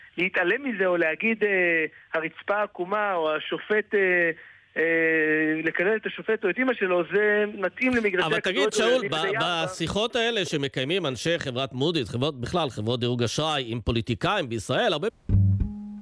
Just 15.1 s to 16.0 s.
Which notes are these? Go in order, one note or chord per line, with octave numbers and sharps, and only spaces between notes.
G2 F3
G#3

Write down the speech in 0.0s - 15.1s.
להתעלם מזה או להגיד אה, הרצפה עקומה או השופט אה, לקלל את השופט או את אימא שלו, זה מתאים למגרשי אבל תגיד, שאול, בשיחות האלה שמקיימים אנשי חברת מודי'ס, חברות בכלל, חברות דירוג אשראי, עם פוליטיקאים בישראל, הרבה